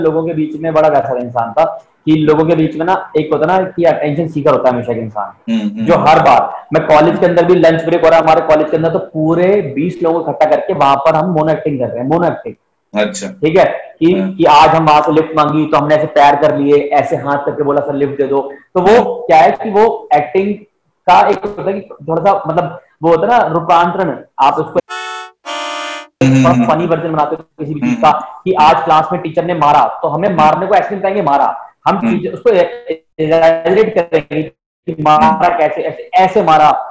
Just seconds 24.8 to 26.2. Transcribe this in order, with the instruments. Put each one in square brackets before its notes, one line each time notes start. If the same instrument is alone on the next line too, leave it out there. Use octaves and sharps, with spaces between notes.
[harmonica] F#4 A4
D4 D#4 F4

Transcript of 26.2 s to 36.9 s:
एक हम्म, थोड़ा हम्म, फनी वर्जन बनाते हो किसी भी चीज़ हम्म। का कि आज क्लास में टीचर ने मारा तो हमें मारने को ऐसे नहीं कहेंगे मारा। हम हम्म। टीचर उसको exaggerate करेंगे कि मारा कैसे ऐसे ऐसे मारा